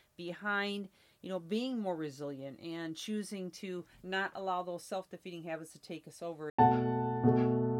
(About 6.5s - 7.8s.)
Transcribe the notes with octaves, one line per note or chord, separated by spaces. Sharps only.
B2 A3 F#5 A5
B2 A3